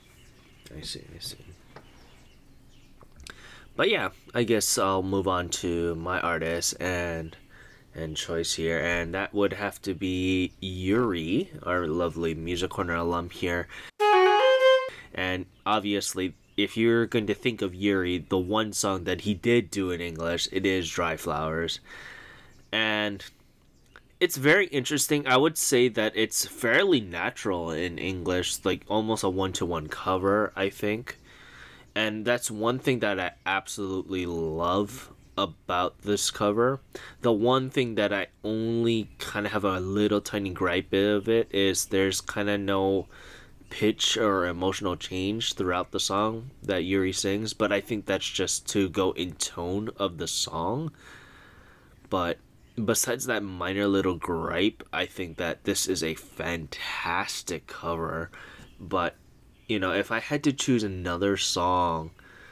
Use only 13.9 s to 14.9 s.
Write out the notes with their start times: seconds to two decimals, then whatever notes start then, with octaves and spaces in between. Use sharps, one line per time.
14.00 G#4
14.13 F#4
14.26 G#4
14.40 C5
14.59 C5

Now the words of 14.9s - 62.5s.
And obviously, if you're going to think of Yuri, the one song that he did do in English, it is Dry Flowers. And it's very interesting. I would say that it's fairly natural in English, like almost a one to one cover, I think. And that's one thing that I absolutely love about this cover. The one thing that I only kind of have a little tiny gripe of it is there's kind of no pitch or emotional change throughout the song that Yuri sings, but I think that's just to go in tone of the song. But besides that minor little gripe, I think that this is a fantastic cover. But, you know, if I had to choose another song